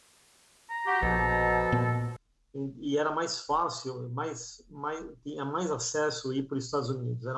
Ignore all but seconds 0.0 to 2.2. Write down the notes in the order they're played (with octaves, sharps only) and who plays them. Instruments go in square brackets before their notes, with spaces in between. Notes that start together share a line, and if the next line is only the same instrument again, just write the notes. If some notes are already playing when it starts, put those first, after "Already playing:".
[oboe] A#5
[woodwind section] F#4 G4
[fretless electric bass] A#1 [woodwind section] B2 F3 A4
[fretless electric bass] A#2 B3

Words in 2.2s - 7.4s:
e era mais fácil, mais, mais, tinha mais acesso ir para os Estados Unidos, era